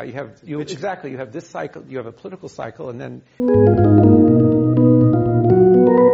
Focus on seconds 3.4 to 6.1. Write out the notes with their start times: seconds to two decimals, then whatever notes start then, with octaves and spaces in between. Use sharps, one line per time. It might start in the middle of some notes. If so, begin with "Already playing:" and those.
Already playing: B3
3.48 G#4
3.54 G#2
3.67 F4
3.78 G#2 F4
3.85 D#4
3.98 F4
4.03 A#3 D#4
4.28 B2
4.40 D#4
4.52 B2
4.77 B3 D#4
5.01 A#2
5.13 F4
5.26 A#2
5.44 F4
5.50 F#3 F#4
5.74 B3
5.87 A#4
5.98 B4